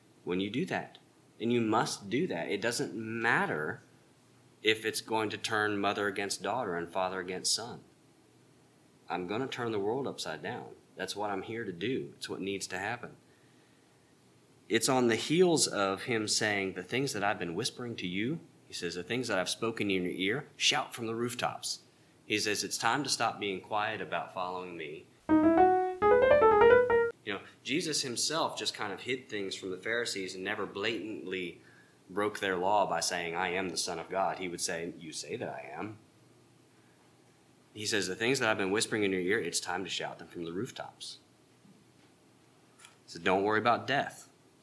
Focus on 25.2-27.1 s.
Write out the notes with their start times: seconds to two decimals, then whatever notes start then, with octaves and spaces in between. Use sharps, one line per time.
25.29 D#4
25.43 E4
25.57 F#4
26.02 G#4
26.11 B4
26.22 C5
26.31 D5
26.41 A4
26.51 G#4
26.61 A#4
26.70 B4
26.90 A#4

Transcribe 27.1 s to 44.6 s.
You know, Jesus himself just kind of hid things from the Pharisees and never blatantly broke their law by saying, I am the Son of God. He would say, You say that I am. He says, The things that I've been whispering in your ear, it's time to shout them from the rooftops. He said, Don't worry about death.